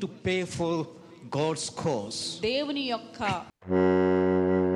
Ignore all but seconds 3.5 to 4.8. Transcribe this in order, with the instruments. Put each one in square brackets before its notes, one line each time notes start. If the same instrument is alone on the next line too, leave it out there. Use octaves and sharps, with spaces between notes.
[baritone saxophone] F#2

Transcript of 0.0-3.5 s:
to pay for God's cause. దేవుని యొక్క